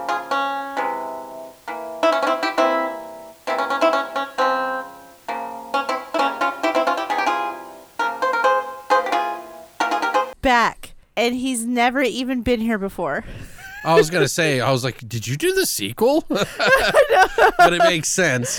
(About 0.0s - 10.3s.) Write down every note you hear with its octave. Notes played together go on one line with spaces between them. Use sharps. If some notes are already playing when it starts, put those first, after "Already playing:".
Already playing: C#3 F3 A#3
F4 G#4
C#4
C3 E3 G#3
E3 A#3
E4
C#4
C#4
C4 E4
E4 G4
E3 G3 A#3 C4 E4
C3 E3 G3 A#3 C4 E4
C#4
C#4
C4 E4
C#4
C#4
C#3 F3 G#3 C4
C#3 F3 A#3
C#4
C4 E4
E4
C#3 G3 A#3 C#4
C#4 F4
E4 G4
C4 E4
C#4 F4
E4 G4
C3 E3 G3 G#4
G4
F4 G#4
C#3 F3 A#3 A#4
C5
A#4
G#4 C5
E3 A#3 G#4 C5
G4
F4 G#4
E3 A#3 G4 A#4
F4 G#4
G4 A#4
G#4 C5